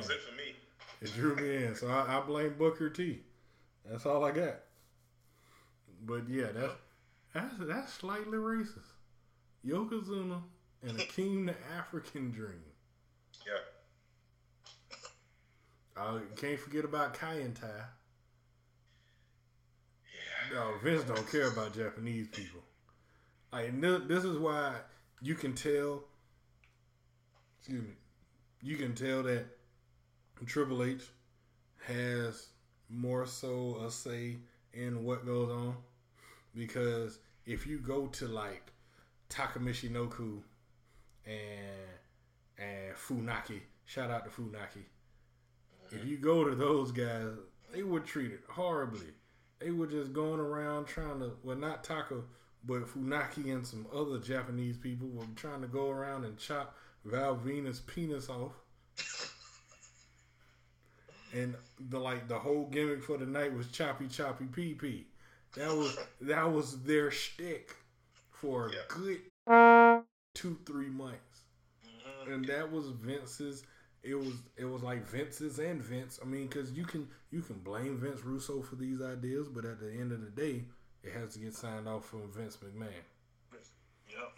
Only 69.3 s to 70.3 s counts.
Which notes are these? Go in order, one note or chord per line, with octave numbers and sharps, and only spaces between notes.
A#3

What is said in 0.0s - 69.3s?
was it for me. It drew me in, so I, I blame Booker T. That's all I got. But yeah, that's that's that's slightly racist. Yokozuna and Akeem the African Dream. Yeah. Uh, can't forget about Kaientai. Yeah. No, Vince don't care about Japanese people. Like this is why you can tell. Excuse me. You can tell that Triple H has more so a say in what goes on because if you go to like Taka Michinoku and and Funaki, shout out to Funaki. If you go to those guys, they were treated horribly. They were just going around trying to well not Taka, but Funaki and some other Japanese people were trying to go around and chop Val Venis' penis off. And the like the whole gimmick for the night was choppy choppy pee pee. That was that was their shtick for a yeah. good